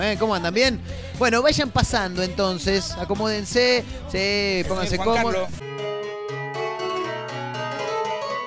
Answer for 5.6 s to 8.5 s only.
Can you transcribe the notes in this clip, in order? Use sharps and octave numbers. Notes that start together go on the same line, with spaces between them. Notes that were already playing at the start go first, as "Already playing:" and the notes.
Already playing: C#3 G#4
G#3
G#3
C#3
A3 F#4
A3 F#4
F#4
E4
B2 D#4
B2 C#4
G#3 D#4
C#4
G#3 B4
A4
G#3 B4
C#5
B3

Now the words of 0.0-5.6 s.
¿eh? ¿Cómo andan? ¿Bien? Bueno, vayan pasando entonces, acomódense, sí, pónganse cómodos.